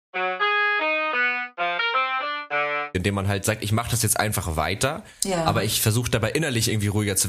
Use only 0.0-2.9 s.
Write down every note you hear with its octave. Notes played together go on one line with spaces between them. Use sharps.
F#3
G#4
D#4
B3
F3
A#4
C4
D4
D3